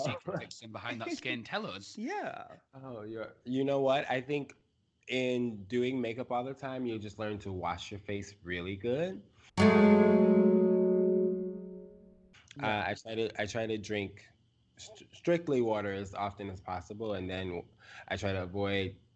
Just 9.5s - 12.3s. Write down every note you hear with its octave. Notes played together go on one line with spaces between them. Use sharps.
F#3 G#3 A3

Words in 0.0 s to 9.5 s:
secret Vixen behind that skin? Tell us. Yeah. Oh, you're, you know what? I think in doing makeup all the time, you just learn to wash your face really good.